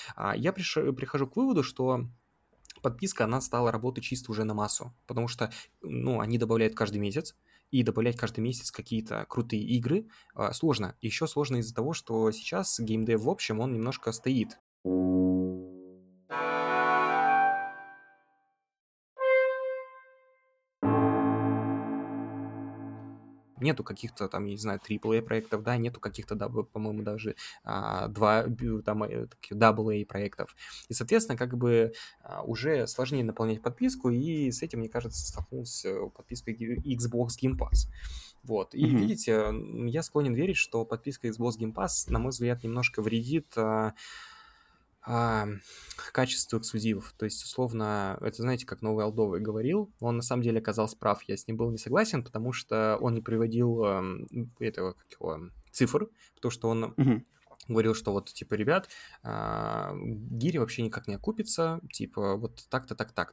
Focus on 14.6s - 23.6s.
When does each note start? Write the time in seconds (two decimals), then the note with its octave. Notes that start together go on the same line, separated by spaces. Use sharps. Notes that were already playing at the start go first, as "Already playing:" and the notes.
14.85 F#2
16.31 B2 D3 E3
16.66 F#4
17.07 G5
19.19 C5
20.83 A1 A2